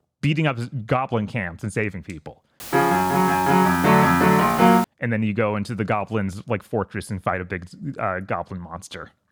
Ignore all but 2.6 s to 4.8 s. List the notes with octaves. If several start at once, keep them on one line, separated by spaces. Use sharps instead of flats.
C#3 F3
F#2
C#3 F#3
F#2
C#3 F#3
F2
D3 F#3 A3 D4
F2
D3 F#3 A3 D4
A#1
A#2 F#3 A#3